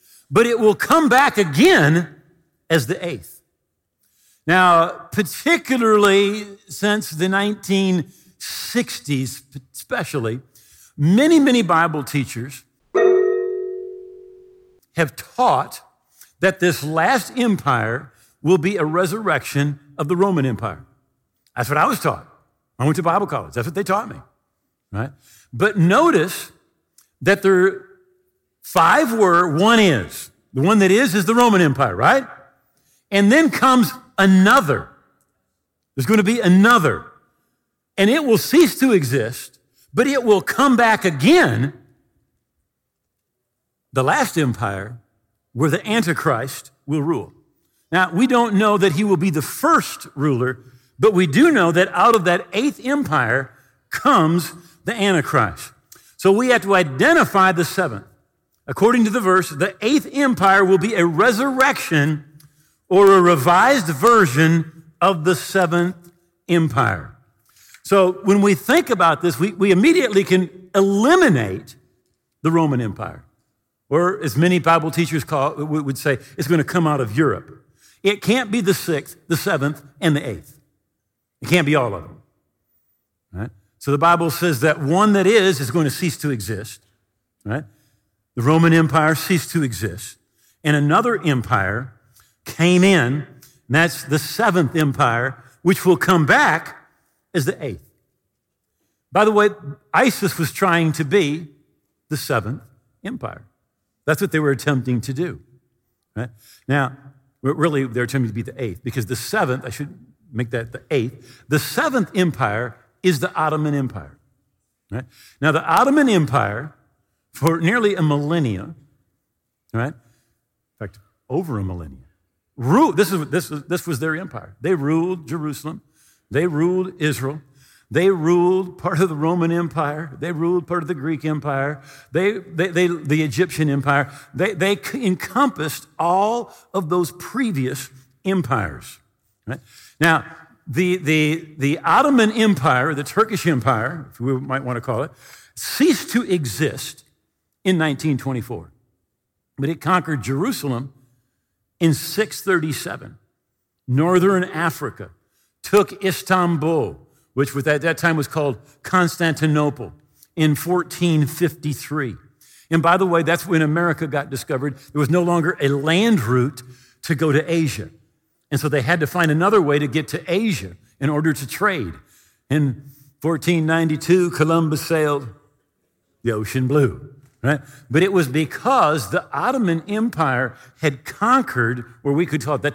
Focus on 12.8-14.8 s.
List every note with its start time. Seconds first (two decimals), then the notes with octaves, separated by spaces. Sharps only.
12.95 F#4 G#4 A#4 E5